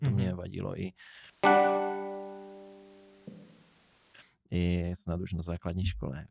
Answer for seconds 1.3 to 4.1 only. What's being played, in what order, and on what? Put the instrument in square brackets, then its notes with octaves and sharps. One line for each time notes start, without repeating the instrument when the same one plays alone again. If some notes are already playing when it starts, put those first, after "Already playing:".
[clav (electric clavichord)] G3 D4 F#5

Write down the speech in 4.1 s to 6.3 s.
i snad už na základní škole.